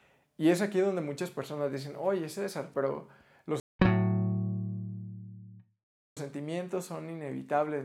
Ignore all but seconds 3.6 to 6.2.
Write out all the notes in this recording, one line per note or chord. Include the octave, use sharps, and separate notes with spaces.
A2 F#3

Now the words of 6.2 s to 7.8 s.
sentimientos son inevitables